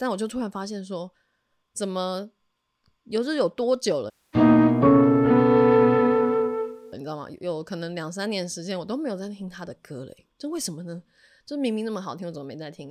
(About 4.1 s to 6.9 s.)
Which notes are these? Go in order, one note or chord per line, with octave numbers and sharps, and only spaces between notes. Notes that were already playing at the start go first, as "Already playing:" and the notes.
B2 A#3 D#4 E4
C#3 A4 C#5 C#6
B3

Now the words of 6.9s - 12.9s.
你知道吗？有可能两三年时间我都没有在听他的歌嘞，这为什么呢？就明明那么好听，我怎么没在听？